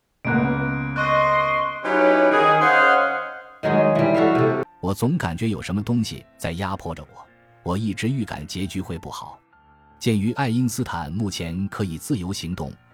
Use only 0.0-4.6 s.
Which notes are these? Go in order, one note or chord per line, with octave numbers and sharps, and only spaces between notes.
C#2 A#3 B3 F#6 D7
D#5 C6 C#6 F#6
F#3 C#4 D#4 E4 G4 B4
D#3 G#4
C#4 C5 D#5 F5 F#5
D#3 F#3 G#3 G#4
E3 G3
F#4 A4 E5 F5
C3 A4